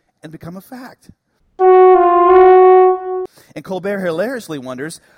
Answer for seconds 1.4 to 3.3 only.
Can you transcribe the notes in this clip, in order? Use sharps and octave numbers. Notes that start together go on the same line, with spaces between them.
F#4
F4
F#4